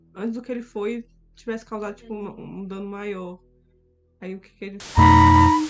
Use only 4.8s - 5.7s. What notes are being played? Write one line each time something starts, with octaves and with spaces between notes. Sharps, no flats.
F2 B2 A3 D#4 A#5 B5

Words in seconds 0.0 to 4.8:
Antes do que ele foi, tivesse causado, tipo, um, um dano maior. Aí o que, que ele?